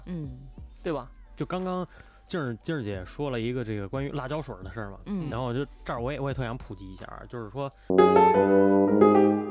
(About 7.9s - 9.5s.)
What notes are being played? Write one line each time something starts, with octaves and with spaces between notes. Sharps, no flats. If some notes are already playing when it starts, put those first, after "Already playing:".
Already playing: F#2
G#4
A4
G2 B4
G#2 A#4
G#4
G4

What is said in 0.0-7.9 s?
嗯对吧？就刚刚静儿静儿姐说了一个这个关于辣椒水的事儿嘛，嗯然后我就这儿我也我也特想普及一下啊，就是说